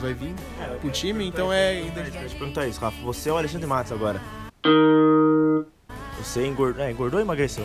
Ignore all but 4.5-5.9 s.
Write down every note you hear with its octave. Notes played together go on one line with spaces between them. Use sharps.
D#3